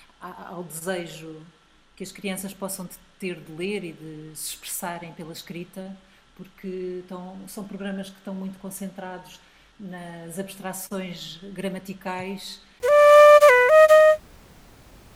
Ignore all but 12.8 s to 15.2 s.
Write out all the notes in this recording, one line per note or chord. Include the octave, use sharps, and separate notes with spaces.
B4
D5
D5
B4
D#5
D#5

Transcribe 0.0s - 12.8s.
ao desejo que as crianças possam ter de ler e de se expressarem pela escrita, porque estão, são programas que estão muito concentrados nas abstrações gramaticais